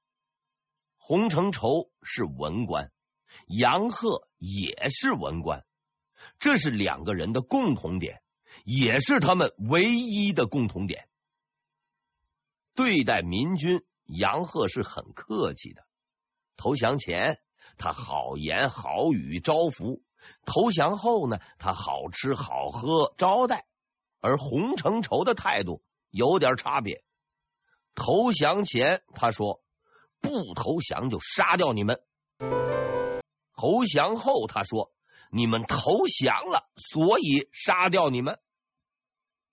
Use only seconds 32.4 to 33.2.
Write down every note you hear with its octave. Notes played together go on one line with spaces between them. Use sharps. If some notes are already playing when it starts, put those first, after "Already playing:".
Already playing: C3 A4
B4
C3
D5
C5
C3
B4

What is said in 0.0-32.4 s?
洪承畴是文官，杨贺也是文官，这是两个人的共同点，也是他们唯一的共同点。对待民军，杨贺是很客气的。投降前，他好言好语招抚；投降后呢，他好吃好喝招待。而洪承畴的态度。有点差别。投降前他说不投降就杀掉你们，